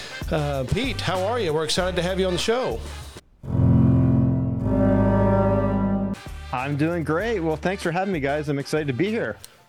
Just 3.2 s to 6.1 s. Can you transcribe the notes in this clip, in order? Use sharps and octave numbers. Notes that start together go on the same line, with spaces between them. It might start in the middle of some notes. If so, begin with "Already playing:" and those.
F1 A2
G#1 G3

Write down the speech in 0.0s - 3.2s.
uh, Pete, how are you? We're excited to have you on the show.